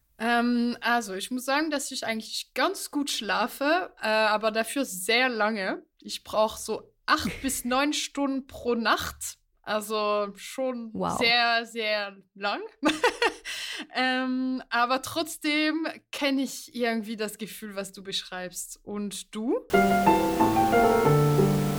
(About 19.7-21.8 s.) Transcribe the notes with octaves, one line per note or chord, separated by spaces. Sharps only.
G3 F5
F5
E3 A5
A2 A5
G5
A#3 F5
A4
A#4
D3 A4
G3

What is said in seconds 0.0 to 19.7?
Ähm, also, ich muss sagen, dass ich eigentlich ganz gut schlafe, äh, aber dafür sehr lange. Ich brauche so acht bis neun Stunden pro Nacht. Also schon wow. sehr, sehr lang. ähm, aber trotzdem kenne ich irgendwie das Gefühl, was du beschreibst. Und du?